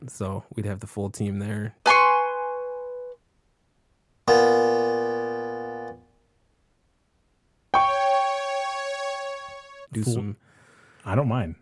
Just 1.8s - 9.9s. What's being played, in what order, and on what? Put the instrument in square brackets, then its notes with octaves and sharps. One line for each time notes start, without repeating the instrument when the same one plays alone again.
[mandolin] B4 G#5 C6 C#6
[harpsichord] A#2 B3
[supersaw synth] C#5 [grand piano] G5 C#6